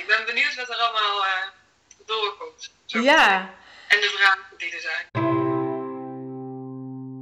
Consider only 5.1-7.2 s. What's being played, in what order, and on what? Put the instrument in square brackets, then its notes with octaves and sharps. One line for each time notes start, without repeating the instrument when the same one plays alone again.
[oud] C3 E4